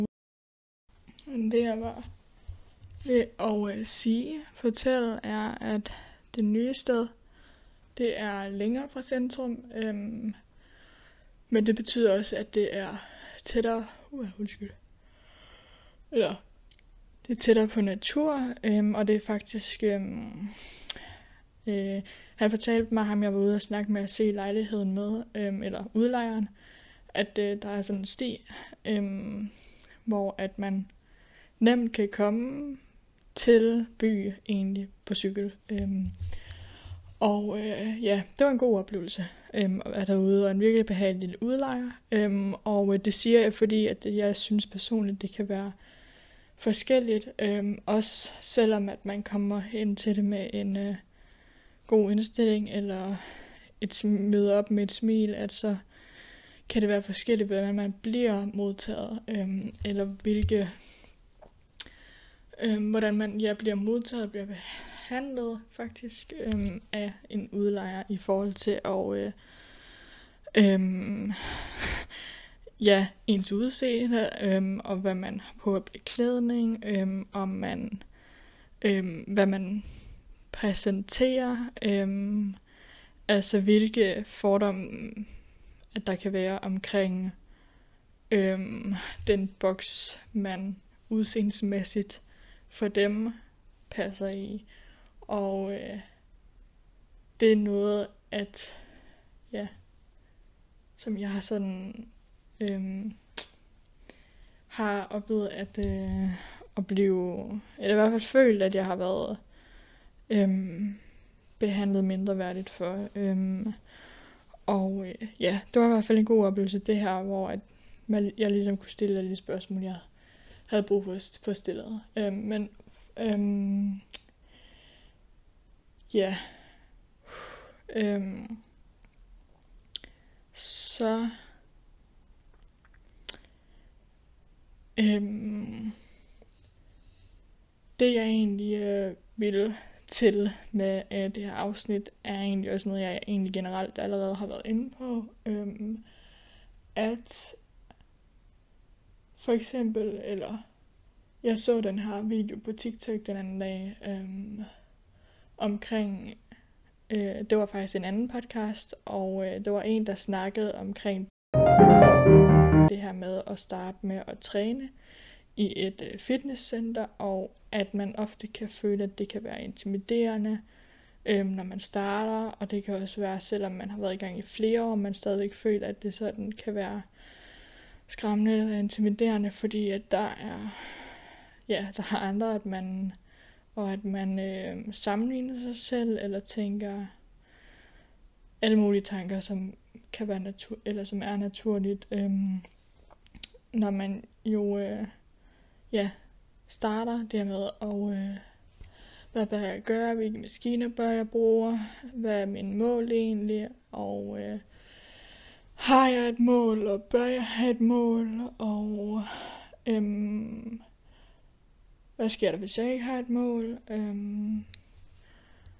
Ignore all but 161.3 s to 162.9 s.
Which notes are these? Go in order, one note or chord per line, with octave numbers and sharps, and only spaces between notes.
F1 D#5
F5
F2 D3 F3 G#3 G5
F5
F1 D5
D#2 D#3 G3
D#2
D#3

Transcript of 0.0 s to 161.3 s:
ud, men det jeg var ved at øh, sige, fortælle, er, at det nye sted, det er længere fra centrum, øhm, men det betyder også, at det er tættere, uh, undskyld, eller det er tættere på natur, øhm, og det er faktisk, øhm, øh, han fortalte mig, ham jeg var ude og snakke med at se lejligheden med, øhm, eller udlejeren, at øh, der er sådan en sti, øhm, hvor at man nemt kan komme til by egentlig på cykel. Øhm, og øh, ja, det var en god oplevelse øhm, at være derude, og en virkelig behagelig udlejer. Øhm, og øh, det siger jeg, fordi at jeg synes personligt, det kan være forskelligt. Øhm, også selvom at man kommer ind til det med en øh, god indstilling, eller et møde op med et smil, at så kan det være forskelligt, hvordan man bliver modtaget, øhm, eller hvilke, øhm, hvordan man ja, bliver modtaget og bliver behandlet faktisk øhm, af en udlejer i forhold til at øh, øhm, ja, ens udseende, øhm, og hvad man har på beklædning, øhm, om man, øhm, hvad man præsenterer, øhm, altså hvilke fordomme at der kan være omkring øhm, den boks, man udseendsmæssigt for dem passer i. Og øh, det er noget, at ja, som jeg har sådan øhm, har oplevet at, øh, at blive, eller i hvert fald følt, at jeg har været øhm, behandlet mindre værdigt for. Øhm, og øh, ja, det var i hvert fald en god oplevelse, det her, hvor at man, jeg ligesom kunne stille alle de spørgsmål, jeg havde brug for for stillet. Øhm, men øhm, ja, øhm, så øhm, det jeg egentlig øh, ville til med øh, det her afsnit, er egentlig også noget, jeg egentlig generelt allerede har været inde på. Øhm, at for eksempel, eller jeg så den her video på TikTok den anden dag, øhm, omkring, øh, det var faktisk en anden podcast, og øh, det var en, der snakkede omkring